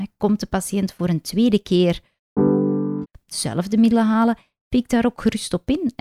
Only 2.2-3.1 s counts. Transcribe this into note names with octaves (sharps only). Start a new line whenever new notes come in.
D3 G3 B3 G4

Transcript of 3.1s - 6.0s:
dezelfde middelen halen, pik daar ook gerust op in.